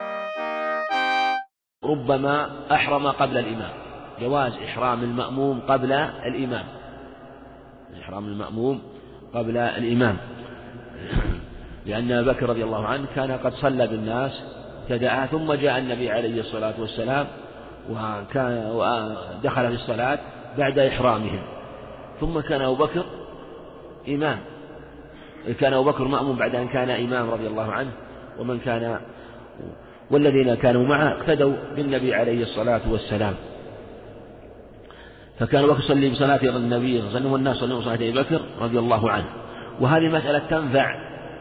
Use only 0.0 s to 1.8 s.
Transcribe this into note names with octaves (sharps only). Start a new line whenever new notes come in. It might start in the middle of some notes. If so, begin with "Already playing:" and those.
Already playing: G3 A#3 D#5
A#3 D#4 G4
C4 D#4 G4 G5